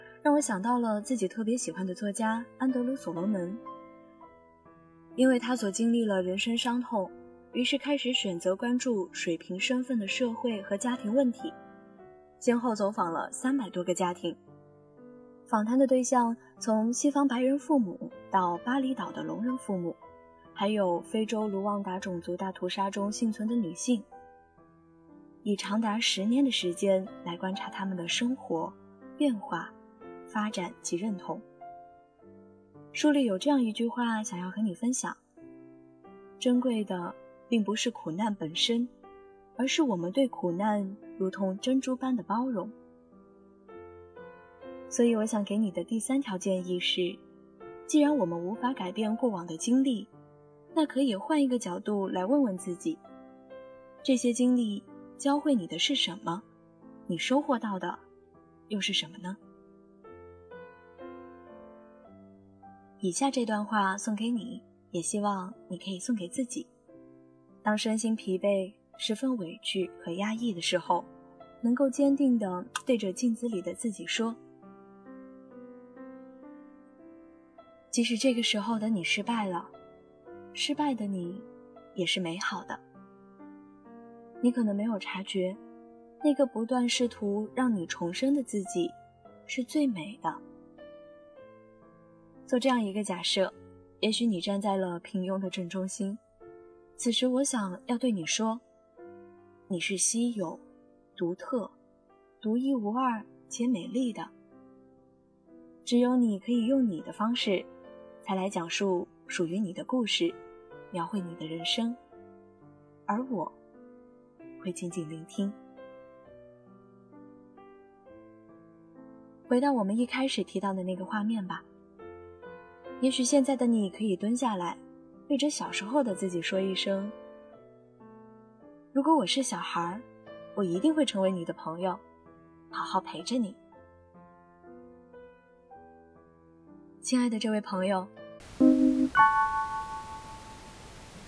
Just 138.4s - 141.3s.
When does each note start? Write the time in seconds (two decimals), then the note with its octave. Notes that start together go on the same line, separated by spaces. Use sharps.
138.61 C4 D#4
139.15 A5 C#6 F#6